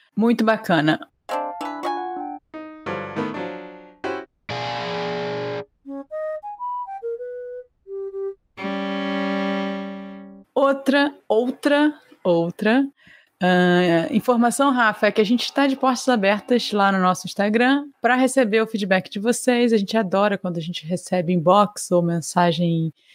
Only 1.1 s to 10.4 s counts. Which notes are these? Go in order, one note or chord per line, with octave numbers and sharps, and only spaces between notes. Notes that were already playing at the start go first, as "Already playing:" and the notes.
G#3 C4 D4 F5 A5
E3 D4 B4 B5
F4 F#4 D#5 G#5
F#5
D4 G5
D#4
G2 D3 F3 F#3
A2 D#3 A3 B3
F3 F#3 D4
C#4 E4 F#4 G4 C5 E5
D4 G#4
C#4
D#5
G#5
B5
G5
A#4
B4
G4
G4
G3 C#4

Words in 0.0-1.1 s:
muito bacana.